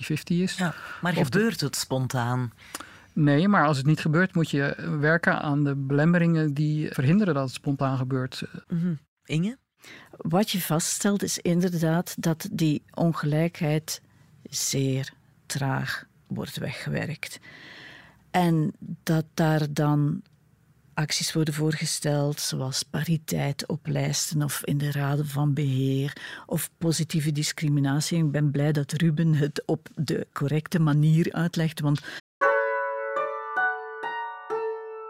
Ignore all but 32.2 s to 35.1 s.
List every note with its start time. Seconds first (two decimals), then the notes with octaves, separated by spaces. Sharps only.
32.41 A4 B4 C#5
33.16 D5
33.56 F#5
34.03 A#5
34.50 A4